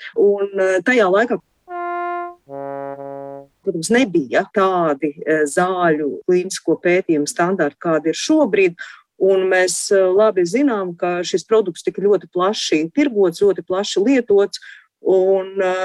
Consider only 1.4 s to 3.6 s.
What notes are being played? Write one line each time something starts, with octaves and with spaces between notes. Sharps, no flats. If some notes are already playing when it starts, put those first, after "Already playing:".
F4
C#3
C#3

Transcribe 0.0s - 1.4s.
Un eh, tajā laikā,